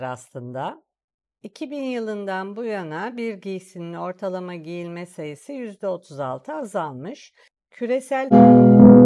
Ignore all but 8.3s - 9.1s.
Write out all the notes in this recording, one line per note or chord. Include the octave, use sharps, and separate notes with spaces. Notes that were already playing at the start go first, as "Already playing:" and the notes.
Already playing: B2 G#3 B3 F5
B2 G#3 B3